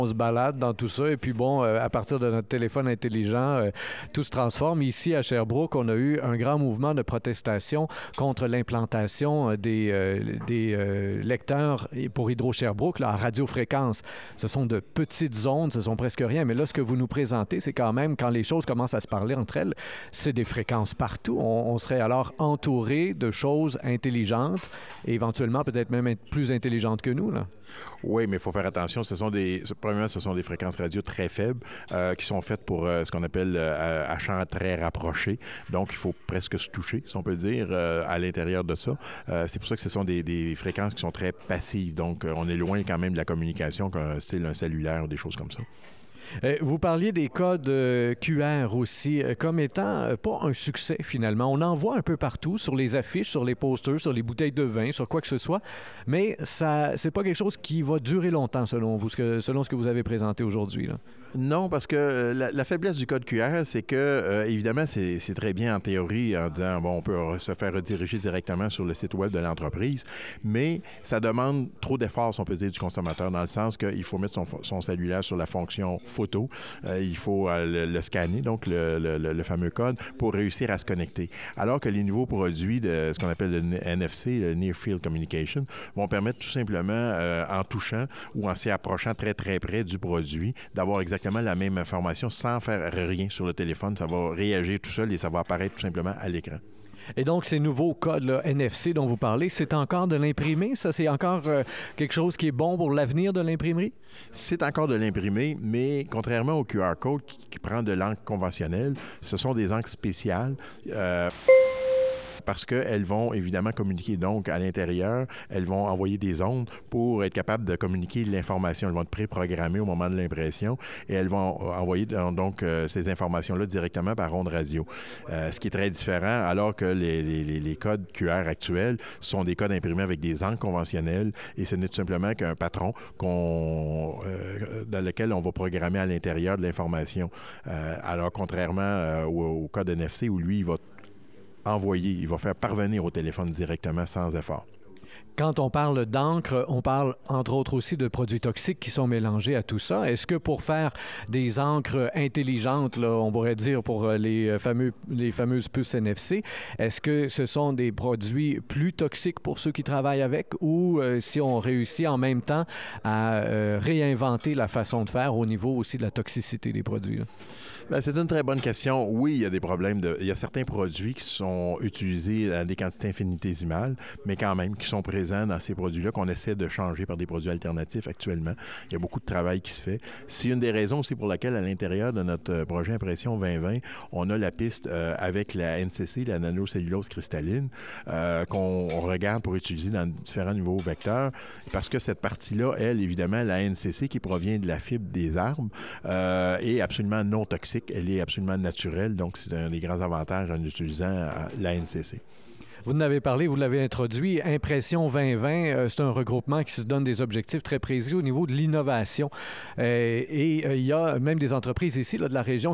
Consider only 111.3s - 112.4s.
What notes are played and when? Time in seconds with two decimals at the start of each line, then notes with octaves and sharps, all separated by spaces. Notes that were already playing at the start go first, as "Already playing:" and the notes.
111.48 C5